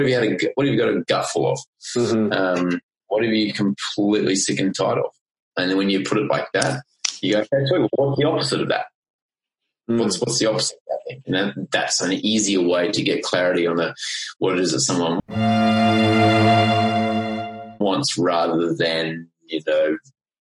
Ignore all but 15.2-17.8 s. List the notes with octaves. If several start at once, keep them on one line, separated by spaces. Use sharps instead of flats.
A2 F5